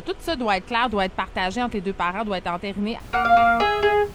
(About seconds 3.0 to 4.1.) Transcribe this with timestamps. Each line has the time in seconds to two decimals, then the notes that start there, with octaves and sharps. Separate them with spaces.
3.13 A#3 F#5
3.25 F5
3.37 A#3
3.60 G#4 E5
3.83 G#4